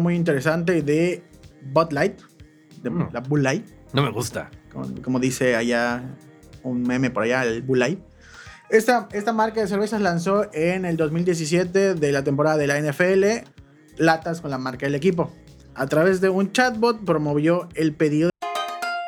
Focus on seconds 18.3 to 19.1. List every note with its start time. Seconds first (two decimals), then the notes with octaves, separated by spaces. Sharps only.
18.42 F4 G#4
18.55 D#5 G5
18.68 D#5
18.82 F5